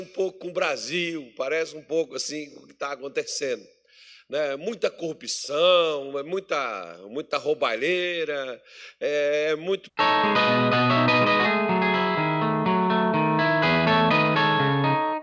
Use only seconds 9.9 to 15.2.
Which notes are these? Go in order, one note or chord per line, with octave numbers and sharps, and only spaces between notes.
D#4 A4 C#5
G#3
B4 D#5
B2
B2 D#5 F#5
C#5 E5
D#4
B4 D#5
G#3
B4 D#5
F#4
A3 G#4
F#3
G#4
E4
D#3
A3
F#3
A3
D#3
E4
E2 G#4 B4
A3 A4 C#5
D#3 B4 D#5
G#3 A4 C#5
C#3
D#4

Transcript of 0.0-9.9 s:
um pouco com o Brasil, parece um pouco assim o que está acontecendo né, muita corrupção, é muita, muita roubalheira, é, é, muito